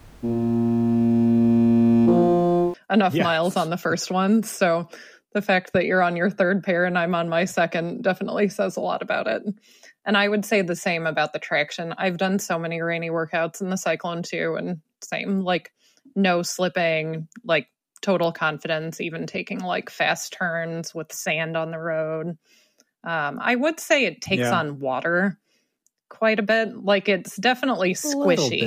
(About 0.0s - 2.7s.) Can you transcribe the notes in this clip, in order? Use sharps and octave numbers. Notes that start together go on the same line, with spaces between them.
A#2
F3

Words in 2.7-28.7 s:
enough yeah. miles on the first one. So the fact that you're on your third pair and I'm on my second definitely says a lot about it. And I would say the same about the traction. I've done so many rainy workouts in the Cyclone 2, and same like no slipping, like total confidence, even taking like fast turns with sand on the road. Um, I would say it takes yeah. on water quite a bit. Like it's definitely squishy.